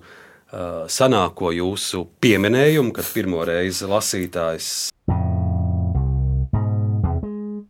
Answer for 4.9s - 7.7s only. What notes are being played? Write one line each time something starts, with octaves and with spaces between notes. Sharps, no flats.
F2 A2 C#3
C2
G#2 B2
E2 C3
G#3